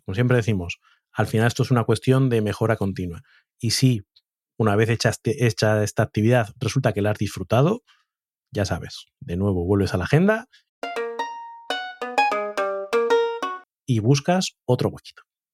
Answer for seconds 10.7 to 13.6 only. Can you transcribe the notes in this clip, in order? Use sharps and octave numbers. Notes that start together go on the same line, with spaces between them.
F5
A#3
A#5
F#5
B3
G#5
G#3
G3
A#3
A#4
F#4